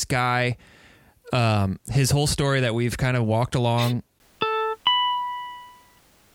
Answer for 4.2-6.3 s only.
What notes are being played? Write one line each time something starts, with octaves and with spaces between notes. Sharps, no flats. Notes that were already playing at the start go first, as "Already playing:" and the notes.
A4
B5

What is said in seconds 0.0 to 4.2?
guy um, his whole story that we've kind of walked along